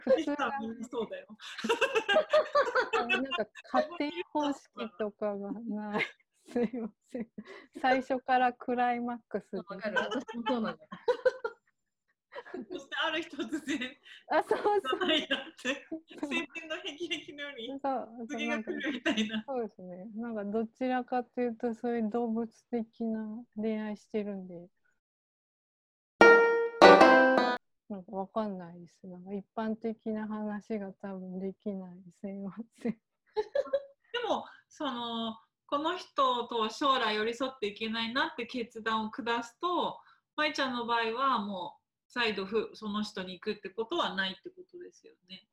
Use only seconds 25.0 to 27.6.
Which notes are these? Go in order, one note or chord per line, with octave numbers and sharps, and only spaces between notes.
A#4
F#3 D4 G4 B4
C4 E4 C5
B3